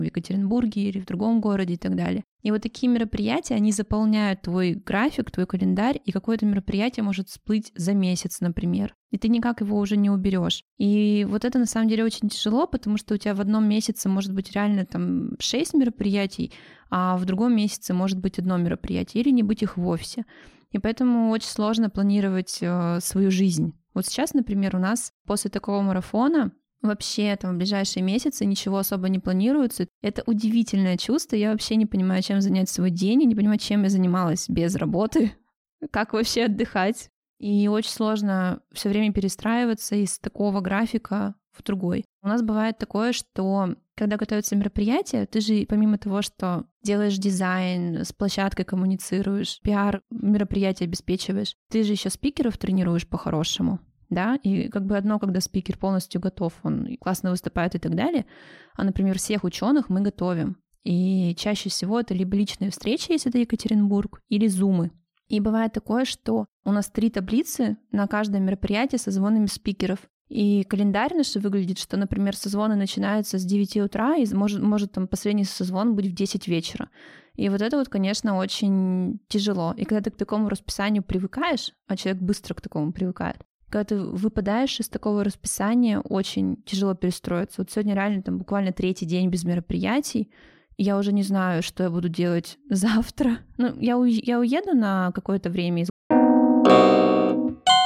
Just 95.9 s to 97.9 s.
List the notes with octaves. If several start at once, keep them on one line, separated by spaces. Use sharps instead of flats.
B3 C4 D#4
C2 B2
F#5 C6